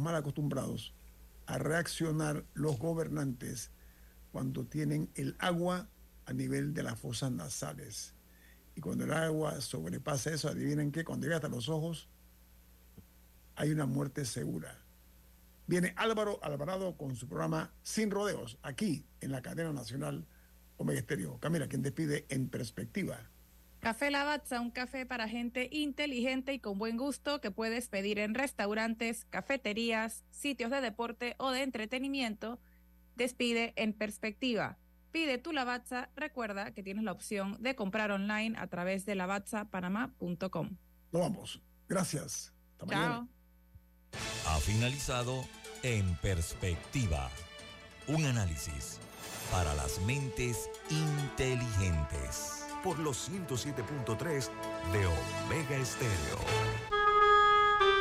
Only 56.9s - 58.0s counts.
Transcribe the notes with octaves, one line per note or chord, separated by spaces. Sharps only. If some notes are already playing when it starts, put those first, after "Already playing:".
G#4
G#4
G#4
G4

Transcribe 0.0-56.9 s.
mal acostumbrados a reaccionar los gobernantes cuando tienen el agua a nivel de las fosas nasales. Y cuando el agua sobrepasa eso, adivinen qué, cuando llega hasta los ojos, hay una muerte segura. Viene Álvaro Alvarado con su programa Sin Rodeos, aquí en la cadena nacional Omega Estéreo. Camila, quien despide en perspectiva. Café Lavazza, un café para gente inteligente y con buen gusto que puedes pedir en restaurantes, cafeterías, sitios de deporte o de entretenimiento. Despide en perspectiva. Pide tu Lavazza. Recuerda que tienes la opción de comprar online a través de lavazzapanamá.com. Nos vamos. Gracias. Hasta mañana. Chao. Ha finalizado En Perspectiva. Un análisis para las mentes inteligentes. Por los 107.3 de Omega Estéreo.